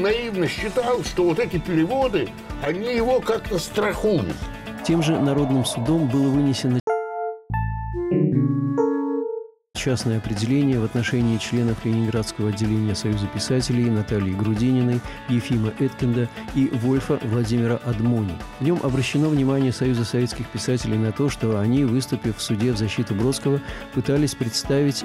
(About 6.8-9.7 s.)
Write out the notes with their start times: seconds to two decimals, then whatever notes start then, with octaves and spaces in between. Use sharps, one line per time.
6.87 A4 F5
7.50 A1 A5
7.94 F4
8.11 D3 D#3 F#3
8.32 B2 D3 C#4
8.78 A4 A#4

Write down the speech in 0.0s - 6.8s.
наивно считал, что вот эти переводы, они его как-то страхуют. Тем же Народным судом было вынесено